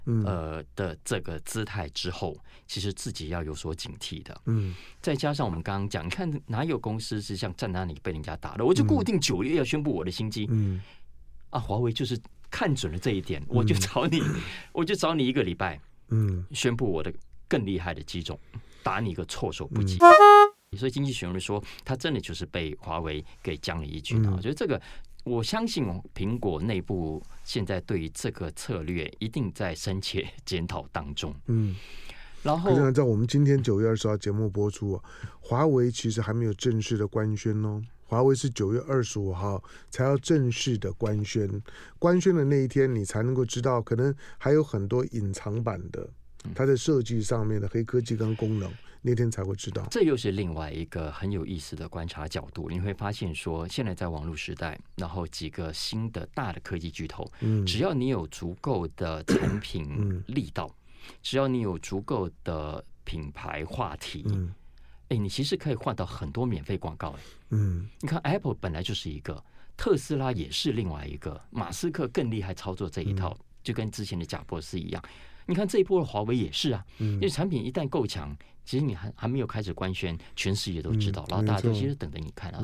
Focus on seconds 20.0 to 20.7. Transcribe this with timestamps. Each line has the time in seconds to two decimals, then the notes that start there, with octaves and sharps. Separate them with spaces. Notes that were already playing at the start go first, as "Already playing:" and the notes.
20.02 F4
20.10 D#5
20.19 G#4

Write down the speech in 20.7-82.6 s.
嗯、所以经济学人说，他真的就是被华为给将了一军啊！我、嗯、觉得这个，我相信苹果内部现在对于这个策略一定在深切检讨当中。嗯，然后按照我们今天九月二十号节目播出啊，华为其实还没有正式的官宣哦。华为是九月二十五号才要正式的官宣，官宣的那一天你才能够知道，可能还有很多隐藏版的，它在设计上面的黑科技跟功能，那天才会知道。这又是另外一个很有意思的观察角度，你会发现说，现在在网络时代，然后几个新的大的科技巨头，嗯，只要你有足够的产品力道，只要你有足够的品牌话题，嗯。哎，你其实可以换到很多免费广告哎。嗯，你看 Apple 本来就是一个，特斯拉也是另外一个，马斯克更厉害操作这一套，嗯、就跟之前的贾博士一样。你看这一波的华为也是啊，嗯、因为产品一旦够强，其实你还还没有开始官宣，全世界都知道，嗯、然后大家都其实等着你看啊。